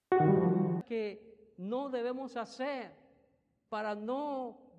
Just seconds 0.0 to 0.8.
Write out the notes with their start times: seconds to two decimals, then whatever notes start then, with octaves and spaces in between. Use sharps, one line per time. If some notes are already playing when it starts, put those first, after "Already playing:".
0.12 F#4
0.20 D#3
0.28 G3
0.36 F3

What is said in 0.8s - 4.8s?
que no debemos hacer para no